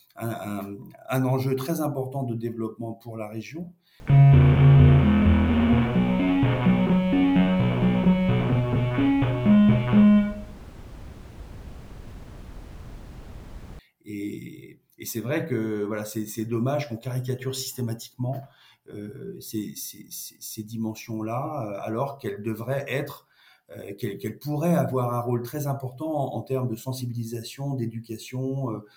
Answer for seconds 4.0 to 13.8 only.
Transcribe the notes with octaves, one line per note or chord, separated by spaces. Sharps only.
C#3
E2
C#3
E2
G#3
E2
A#3
B2
F#3
C#4
B2
F#3
F#3
C#4
F#3
B2
F#3
F#3
B2
B2
B2
C#4
B2
G#3
B2
G#3